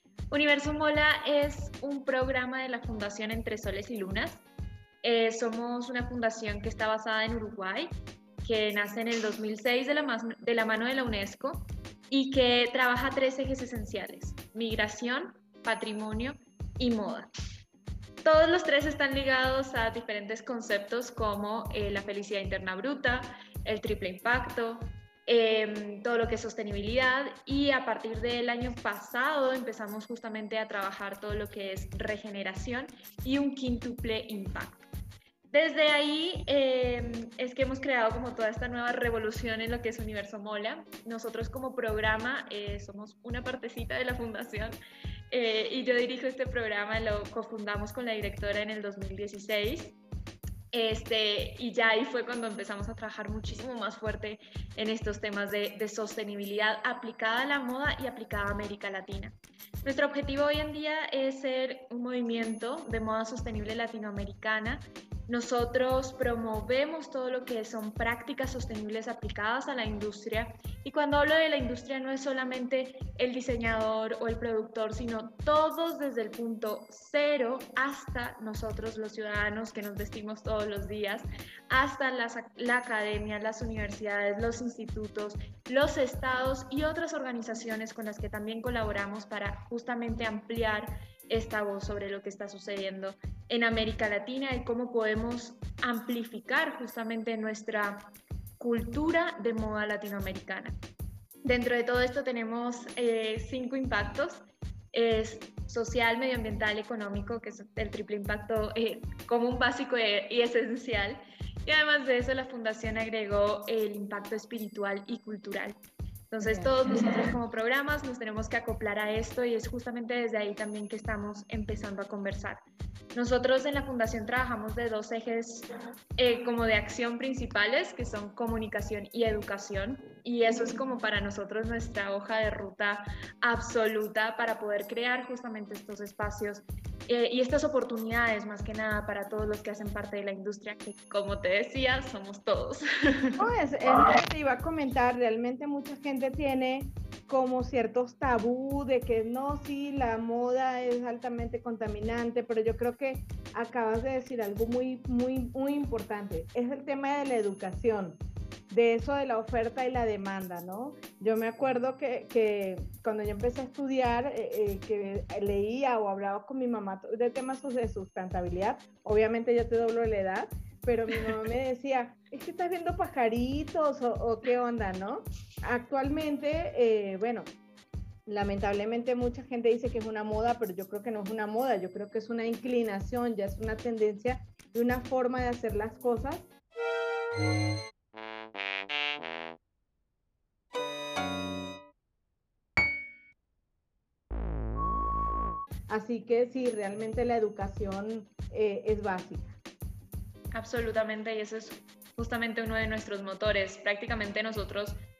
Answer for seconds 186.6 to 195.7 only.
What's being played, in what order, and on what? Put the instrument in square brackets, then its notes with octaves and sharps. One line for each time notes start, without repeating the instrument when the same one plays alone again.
[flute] A#4 [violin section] E5 G5
[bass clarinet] G#2 [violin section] A3 C#5 C7
[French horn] A2
G2
D3
E2
[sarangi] D3 [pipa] B4 [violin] B5 D#6
[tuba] F#2 [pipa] C#4 F#4 F5
[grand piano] C#7
[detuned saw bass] A1
[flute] C#6